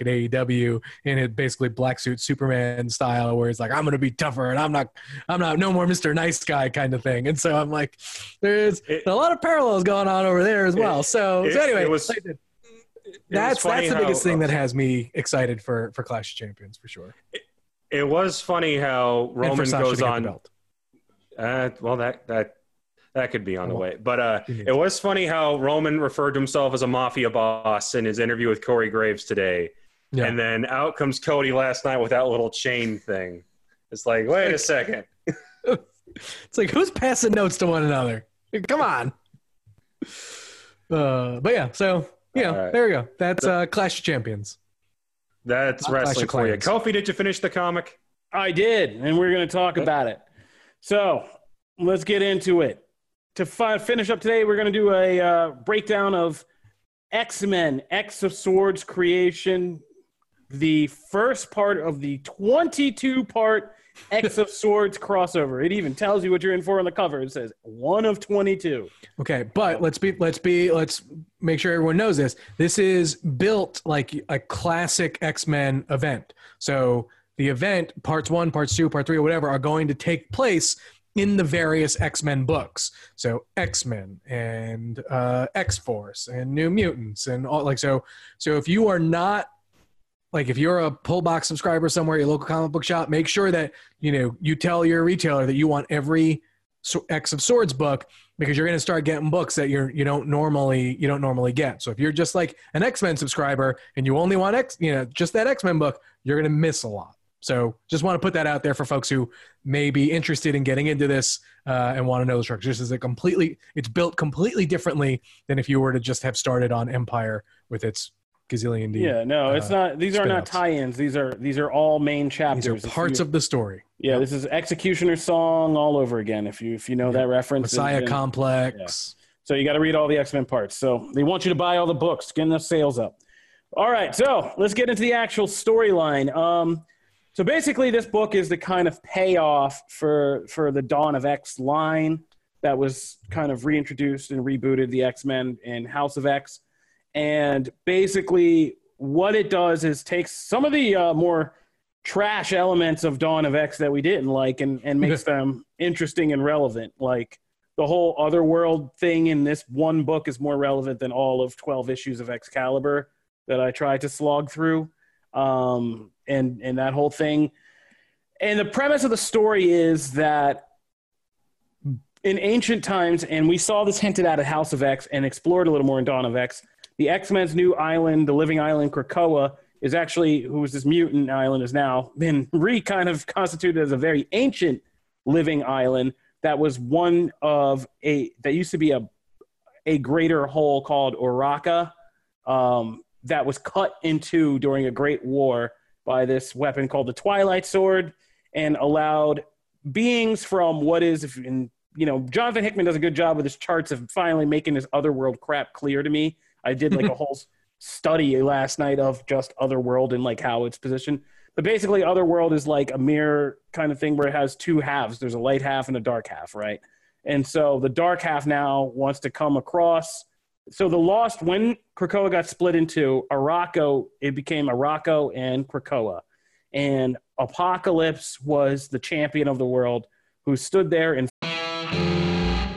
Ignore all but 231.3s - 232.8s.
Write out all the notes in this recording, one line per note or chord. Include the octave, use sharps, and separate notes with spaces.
E3
F2 D#3 G3 G#4
A#1